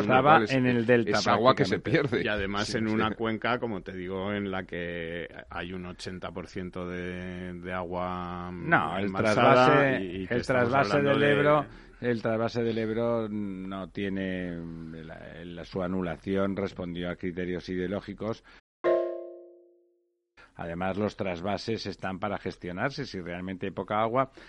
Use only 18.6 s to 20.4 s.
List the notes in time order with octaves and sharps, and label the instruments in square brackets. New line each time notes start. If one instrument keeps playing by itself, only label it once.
[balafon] F4 A#4 C5 C#5 D#5 E5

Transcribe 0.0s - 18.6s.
estaba es- en el delta, Es agua que se pierde. Y además Sí, en sí. una cuenca, como te digo, en la que hay un 80% de, de agua No, el trasvase, y- y el trasvase del de- Ebro, el trasvase del Ebro no tiene la- su anulación respondió a criterios ideológicos.